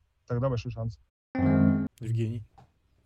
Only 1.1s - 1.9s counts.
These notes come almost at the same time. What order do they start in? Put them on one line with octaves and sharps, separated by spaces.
C4 F#2 D#3 G#3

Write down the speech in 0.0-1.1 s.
Тогда большой шанс.